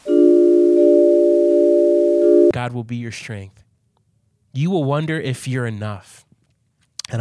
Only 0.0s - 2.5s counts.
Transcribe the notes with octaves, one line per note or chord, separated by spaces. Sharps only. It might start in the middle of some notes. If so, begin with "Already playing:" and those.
D4 F4 G#4 D5
D4 F4 G#4 D5
D4 F4 G#4 D5
D4 F4 G#4 D5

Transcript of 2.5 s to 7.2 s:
God will be your strength. You will wonder if you're enough. And